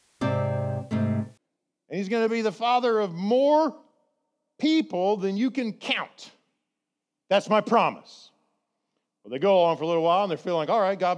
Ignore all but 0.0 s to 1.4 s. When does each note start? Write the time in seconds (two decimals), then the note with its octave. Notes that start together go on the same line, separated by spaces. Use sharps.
0.21 G#2 C3 C4 C5 D5
0.91 G#2 C3 A3